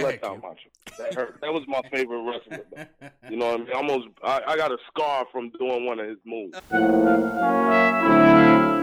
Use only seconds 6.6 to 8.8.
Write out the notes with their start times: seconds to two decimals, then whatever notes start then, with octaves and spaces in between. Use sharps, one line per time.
6.72 A2 F3 A#3 F#5
7.04 F5
7.37 F#3 A#3 C#4 F5
7.69 E5
8.02 D3 F#3 A3 C4 E4
8.35 F5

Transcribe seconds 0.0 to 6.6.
left out Macho. That hurt. That was my favorite wrestler. You know what I mean? Almost, I, I got a scar from doing one of his moves.